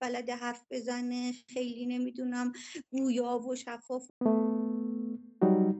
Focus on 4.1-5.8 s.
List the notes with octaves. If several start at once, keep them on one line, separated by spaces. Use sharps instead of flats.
A3 B3
F#3 G3 D#4 F#4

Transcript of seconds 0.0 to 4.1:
بلده حرف بزنه خیلی نمی‌دونم گویا و شفاف